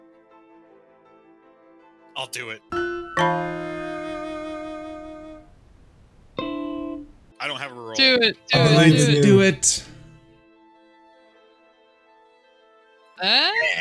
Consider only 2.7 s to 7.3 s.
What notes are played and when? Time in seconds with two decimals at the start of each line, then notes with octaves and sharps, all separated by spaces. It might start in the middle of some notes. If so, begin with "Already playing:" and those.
2.72 F4 E6 F#6
3.17 E3 D#4 F4 F5 A5 B5 G6 A6
6.39 D4 E4 C5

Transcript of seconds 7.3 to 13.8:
I don't have a roll. do it. Do Oh, it. I Do do. it. do it. Yeah.